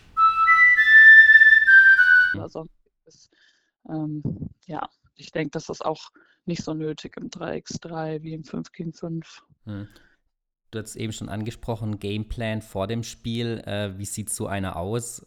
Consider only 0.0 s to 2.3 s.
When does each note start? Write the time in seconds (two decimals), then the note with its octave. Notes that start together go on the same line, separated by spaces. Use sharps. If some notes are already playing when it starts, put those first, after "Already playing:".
0.17 E6
0.47 B6
0.77 A6
1.67 G6
1.98 F#6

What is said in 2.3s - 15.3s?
oder sonstiges. Ähm, ja, ich denke, das ist auch nicht so nötig im 3x3 wie im 5 gegen 5. Hm. Du hast eben schon angesprochen, Gameplan vor dem Spiel. Äh, wie sieht so einer aus?